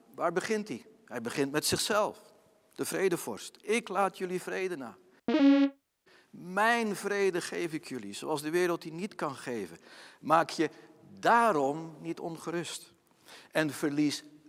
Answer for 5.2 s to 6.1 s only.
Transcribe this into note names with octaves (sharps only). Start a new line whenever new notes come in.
A#3
D#4
C#4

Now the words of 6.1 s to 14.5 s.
Mijn vrede geef ik jullie, zoals de wereld die niet kan geven. Maak je daarom niet ongerust. En verlies